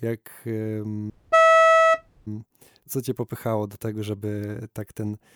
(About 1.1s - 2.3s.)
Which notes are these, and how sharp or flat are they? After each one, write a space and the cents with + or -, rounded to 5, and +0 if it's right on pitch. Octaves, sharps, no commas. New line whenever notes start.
E5 -20